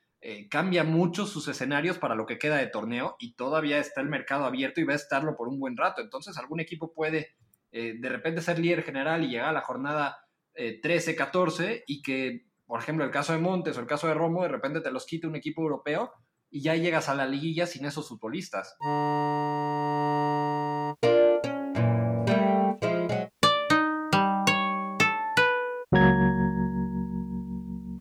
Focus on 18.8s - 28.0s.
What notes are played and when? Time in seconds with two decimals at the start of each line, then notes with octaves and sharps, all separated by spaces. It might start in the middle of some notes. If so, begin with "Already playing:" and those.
18.81 D3 A#5
21.03 D4 F4 A#4
21.44 C#4
21.75 F#2 A#2 E3
22.27 G3 A3 A#3
22.82 F3 G#3 E4
23.09 F#3 G#3
23.43 D5
23.70 D#4
24.13 G3
24.47 C#5
25.00 A4
25.37 B4
25.92 C#2 F#3 A#3 A#5 G#6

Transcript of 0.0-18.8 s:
eh, cambia mucho sus escenarios para lo que queda de torneo y todavía está el mercado abierto y va a estarlo por un buen rato. Entonces algún equipo puede eh, de repente ser líder general y llegar a la jornada 13-14 y que, por ejemplo, el caso de Montes o el caso de Romo, de repente te los quite un equipo europeo y ya llegas a la liguilla sin esos futbolistas.